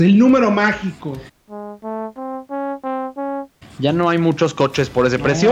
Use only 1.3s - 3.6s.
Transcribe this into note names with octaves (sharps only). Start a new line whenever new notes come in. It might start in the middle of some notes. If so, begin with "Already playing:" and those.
G#3
A3
C4
C#4
C4
C#4